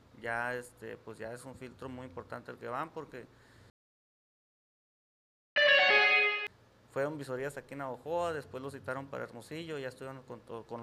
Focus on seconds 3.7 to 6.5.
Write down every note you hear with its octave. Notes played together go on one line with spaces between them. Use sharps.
D5
C#5
F#5
G#4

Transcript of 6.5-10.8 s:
fueron visorías aquí en Navajoa, después los citaron para Hermosillo, ya estuvieron con, todo- con